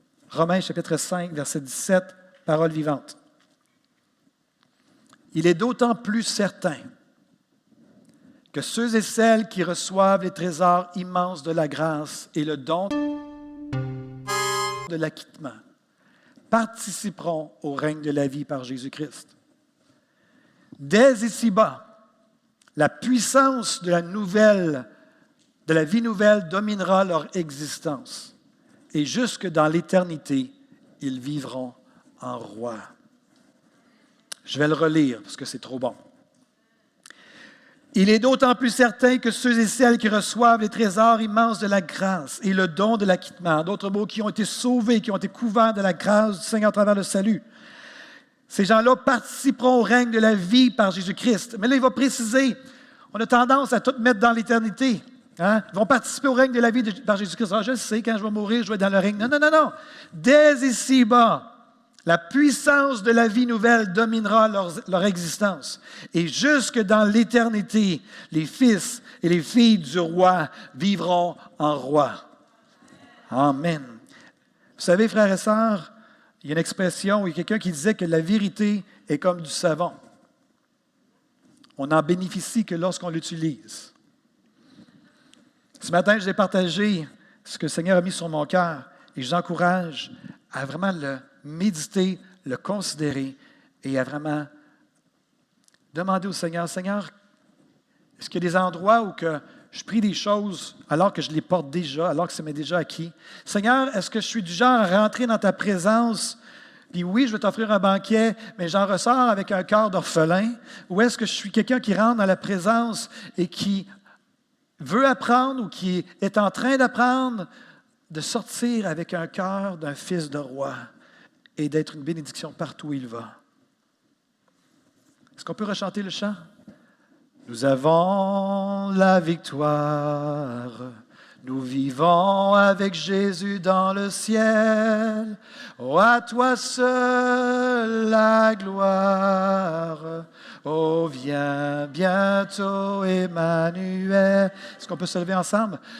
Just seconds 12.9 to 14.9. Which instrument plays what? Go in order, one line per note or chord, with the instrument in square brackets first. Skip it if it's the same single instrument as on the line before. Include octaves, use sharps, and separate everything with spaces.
[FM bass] D4
C3
[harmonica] G3 G#4 C6